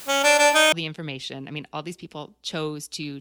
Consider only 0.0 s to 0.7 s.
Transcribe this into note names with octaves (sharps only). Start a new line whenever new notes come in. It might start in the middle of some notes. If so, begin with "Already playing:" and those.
C#4
D4
D4
D#4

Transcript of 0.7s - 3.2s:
the information. I mean, all these people chose to